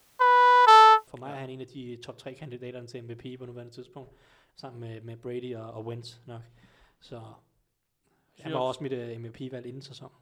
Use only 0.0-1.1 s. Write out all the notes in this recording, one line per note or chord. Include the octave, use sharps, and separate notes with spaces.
B4
A4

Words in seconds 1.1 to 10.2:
For mig ja. er han en af de top tre kandidater til MVP på nuværende tidspunkt, sammen med, med Brady og, og Wentz nok. Så han var også mit uh, MVP-valg inden sæson.